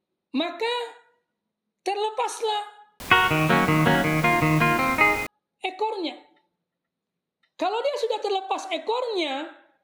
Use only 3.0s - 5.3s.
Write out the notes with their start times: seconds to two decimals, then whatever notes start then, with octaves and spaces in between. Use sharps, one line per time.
3.11 F#4 A#4
3.31 D#3
3.49 F#3 A#3 C#4
3.68 D#3
3.86 F#3 A#3 C#4
4.04 D#3
4.24 A#3 F4
4.42 D#3
4.60 A#3 F4
4.79 C4
4.98 D#4 G#4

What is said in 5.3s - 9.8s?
ekornya. Kalau dia sudah terlepas ekornya,